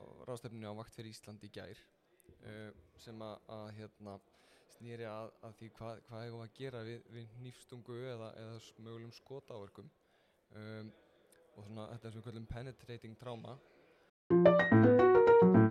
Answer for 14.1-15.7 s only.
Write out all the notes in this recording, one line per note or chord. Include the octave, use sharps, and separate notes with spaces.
F3
D5
A#6
A2
B3
F#4
A#4
A#4
F#3
A2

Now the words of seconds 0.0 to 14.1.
ráðstefninu á Vakt fyrir Ísland í gær um, sem að, að hérna snýri að, að því hvað, hvað hefur að gera við, við nýfstungu eða, eða mögulegum skotáverkum um, og svona þetta sem við kallum penetrating trauma.